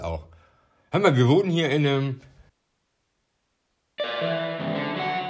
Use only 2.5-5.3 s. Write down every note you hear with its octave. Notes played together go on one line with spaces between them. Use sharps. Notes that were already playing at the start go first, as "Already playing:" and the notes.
A#4 D5
E3
G#2 C#3
D3
F#3 F#5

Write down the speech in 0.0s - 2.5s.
auch. Hör mal, wir wohnen hier in einem